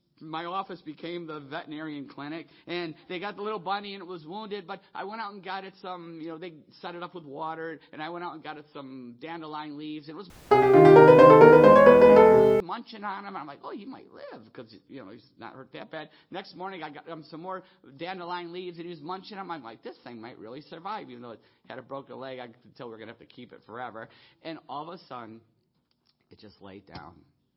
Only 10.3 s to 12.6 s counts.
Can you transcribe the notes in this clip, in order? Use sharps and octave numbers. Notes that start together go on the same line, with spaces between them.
C3 G#4
G4
D#3 F4
G4
C3 A#4
B4
D#3 C5
A4
E2 A#4
B4
G#3 C5
C#5
E2 B4
B4
G#3
A4
C3